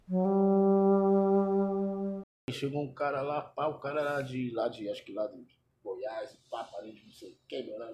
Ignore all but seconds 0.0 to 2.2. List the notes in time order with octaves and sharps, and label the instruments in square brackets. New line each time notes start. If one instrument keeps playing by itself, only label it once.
[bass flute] F#3
G3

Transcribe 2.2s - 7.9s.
Chegou um cara lá, pá, o cara era de lá de, acho que lá de Goiás, pá, parente, não sei o que,